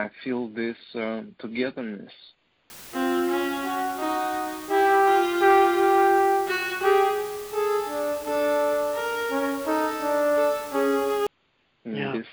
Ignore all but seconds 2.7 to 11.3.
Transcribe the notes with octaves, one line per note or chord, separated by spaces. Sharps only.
C4 F4
C#4
F#4
D#4 F#4
E4 G4
F4
G4
G4
F#4
G4 G#4
G#4 A4
D4
D4 A4
A#4
C#4
D#4 A4
D4
A4
C#4 G#4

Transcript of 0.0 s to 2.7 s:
I feel this um, togetherness